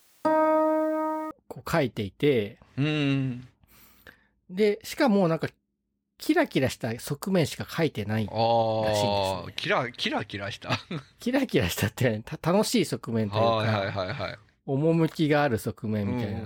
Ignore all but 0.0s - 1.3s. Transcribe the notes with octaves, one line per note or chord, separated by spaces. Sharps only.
D#4